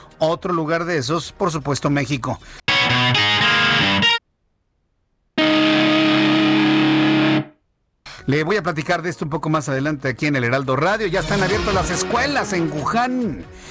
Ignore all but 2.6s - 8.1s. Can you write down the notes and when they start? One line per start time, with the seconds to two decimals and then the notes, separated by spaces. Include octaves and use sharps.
2.69 B3 C#5
2.90 B2
3.15 D#4 G#4
3.41 G#3 A#3
3.79 D2 G2
4.03 A#4 A#5
5.38 C#2 D#4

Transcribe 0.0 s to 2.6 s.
otro lugar de esos, por supuesto, México.